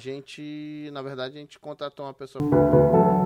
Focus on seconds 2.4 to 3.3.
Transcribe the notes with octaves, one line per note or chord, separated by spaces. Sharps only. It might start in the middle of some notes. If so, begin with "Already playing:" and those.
Already playing: D3
D2 B4
D2 B4
F#3 A4